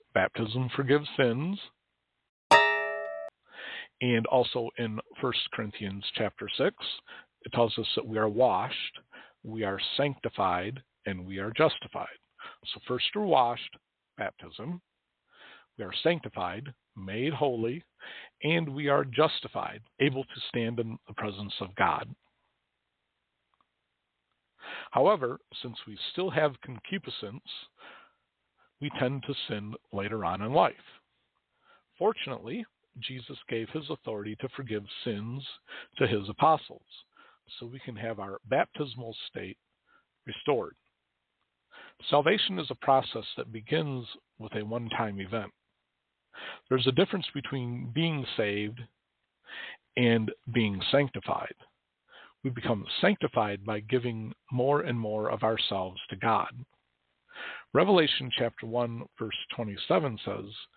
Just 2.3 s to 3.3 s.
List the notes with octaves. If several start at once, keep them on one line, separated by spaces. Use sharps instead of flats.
G#4 D5 E5 A#5 A#6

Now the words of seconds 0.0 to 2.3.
baptism forgives sins.